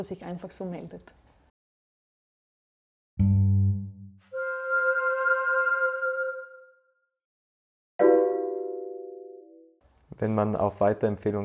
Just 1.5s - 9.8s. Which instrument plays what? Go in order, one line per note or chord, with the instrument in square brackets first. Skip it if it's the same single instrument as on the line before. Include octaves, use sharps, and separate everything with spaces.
[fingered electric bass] G2
[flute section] C5 F6
[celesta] E4 F#4 G4 B4 D5 F5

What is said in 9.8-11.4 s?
Wenn man auf Weiterempfehlung